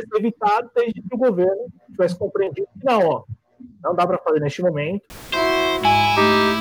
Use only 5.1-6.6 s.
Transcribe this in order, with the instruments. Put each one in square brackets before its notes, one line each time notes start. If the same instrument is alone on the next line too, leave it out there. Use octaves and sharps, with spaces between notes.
[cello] E4 F#4 [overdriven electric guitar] C5
[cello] G#2 [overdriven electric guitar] E4 [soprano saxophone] G#5
[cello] A3 [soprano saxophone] D#4 [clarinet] G4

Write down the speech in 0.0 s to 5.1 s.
ser evitado desde que o governo tivesse compreendido que não, ó, não dá para fazer neste momento,